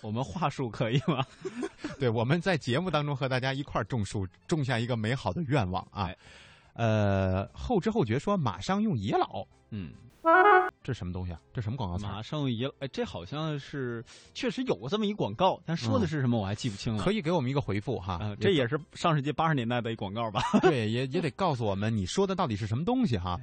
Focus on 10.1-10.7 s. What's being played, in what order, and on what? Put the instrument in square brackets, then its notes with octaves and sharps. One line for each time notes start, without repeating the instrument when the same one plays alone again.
[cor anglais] E4
F#4
G#4
F#4